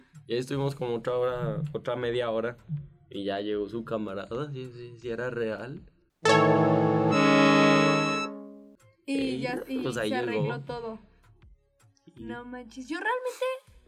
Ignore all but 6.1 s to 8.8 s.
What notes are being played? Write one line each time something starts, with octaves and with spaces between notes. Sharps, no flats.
A2 D#3 E3 A4 C#5
G#3 C#4 E6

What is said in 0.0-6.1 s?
Y ahí estuvimos como otra hora, otra media hora. Y ya llegó su camarada, si, si, si era real.